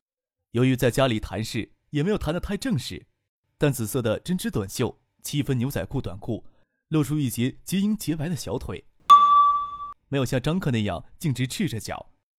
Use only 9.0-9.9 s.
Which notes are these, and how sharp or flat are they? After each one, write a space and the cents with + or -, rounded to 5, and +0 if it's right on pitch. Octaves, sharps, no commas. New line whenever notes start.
D6 -25